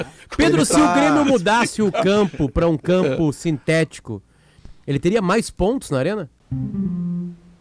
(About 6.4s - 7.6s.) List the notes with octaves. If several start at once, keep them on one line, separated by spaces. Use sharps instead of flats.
C3
G#3
G3
F3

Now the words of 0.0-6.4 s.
Pedro, Ele se tá- o Grêmio mudasse o campo para um campo sintético, ele teria mais pontos na arena?